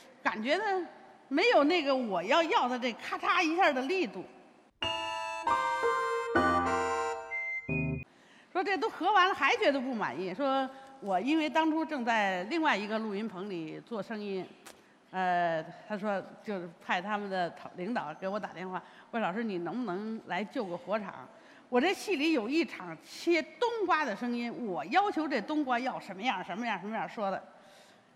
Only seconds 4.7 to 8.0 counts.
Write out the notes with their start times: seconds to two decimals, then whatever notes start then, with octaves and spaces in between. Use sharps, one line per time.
4.82 E4 A5 F7
5.47 C5 A#5 C6 D6
5.83 A#4
6.35 F2 F4 G4 D#5 F#6
6.66 A#4 E5 G5 C6
7.31 C7
7.69 D#2 C3 D#7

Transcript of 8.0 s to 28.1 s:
说这都合完了还觉得不满意，说我因为当初正在另外一个录音棚里做声音，呃，他说就是派他们的领导给我打电话，魏老师你能不能来救个火场？我这戏里有一场切冬瓜的声音，我要求这冬瓜要什么样什么样什么样说的。